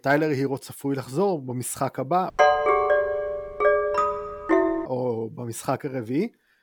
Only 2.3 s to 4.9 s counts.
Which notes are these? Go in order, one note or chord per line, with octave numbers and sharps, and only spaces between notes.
A4 D5 F#5 A#5 C6
G4 G#4
D5
G#4 D5
B5 D#6
E4 F#4 E5